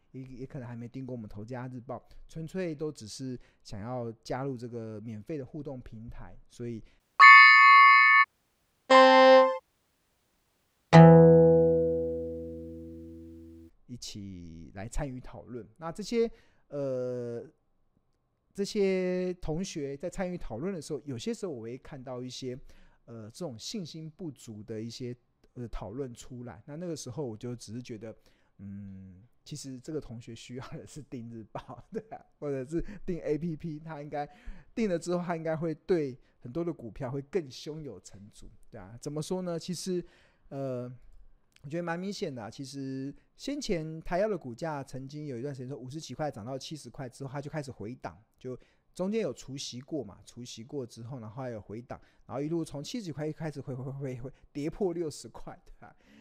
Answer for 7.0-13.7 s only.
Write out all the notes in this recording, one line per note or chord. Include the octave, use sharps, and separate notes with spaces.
C#6 D#6 A6 C7 C#7
C4 C5 A5 C6
E2 E3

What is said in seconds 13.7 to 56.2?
一起来参与讨论。那这些呃这些同学在参与讨论的时候，有些时候我会看到一些呃这种信心不足的一些呃讨论出来。那那个时候我就只是觉得。嗯，其实这个同学需要的是订日报， 对啊，或者是订 APP，他应该 订了之后，他应该会对很多的股票会更胸有成竹，对啊。怎么说呢？其实，呃，我觉得蛮明显的啊。其实先前台燿的股价曾经有一段时间说五十几块涨到七十块之后，它就开始回档，就中间有除息过嘛，除息过之后，然后还有回档，然后一路从七十几块一开始回回回回跌破六十块，对吧？